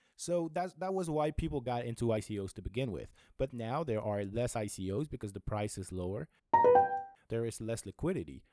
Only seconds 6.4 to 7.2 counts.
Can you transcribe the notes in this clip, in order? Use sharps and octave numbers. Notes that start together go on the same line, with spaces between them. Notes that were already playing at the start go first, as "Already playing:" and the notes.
A#5
B4
G5